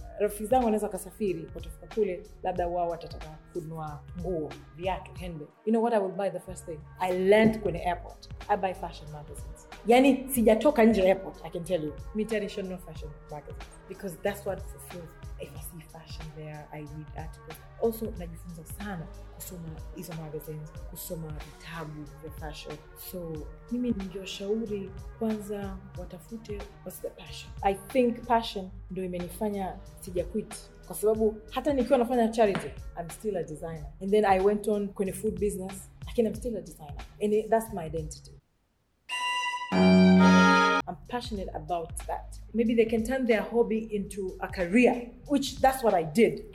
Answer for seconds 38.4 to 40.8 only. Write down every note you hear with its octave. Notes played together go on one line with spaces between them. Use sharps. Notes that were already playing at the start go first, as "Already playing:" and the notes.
B5 F7
F#2 G5
C#4 G#4 A#4 D#5 G#5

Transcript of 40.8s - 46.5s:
I'm passionate about that. Maybe they can turn their hobby into a career which that's what i did.